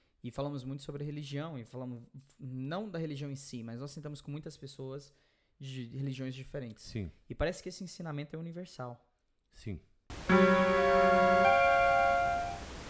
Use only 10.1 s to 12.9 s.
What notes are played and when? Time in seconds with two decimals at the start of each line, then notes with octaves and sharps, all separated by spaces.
10.29 F#3 G3 C#5
10.77 F5
11.45 G5